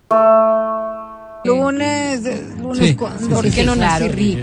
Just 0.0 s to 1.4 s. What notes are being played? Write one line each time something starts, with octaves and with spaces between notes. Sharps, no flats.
A3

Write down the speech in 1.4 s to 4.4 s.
lunes, es lunes Sí, cuando. sí, ¿Por sí, qué sí, no claro. nací rica?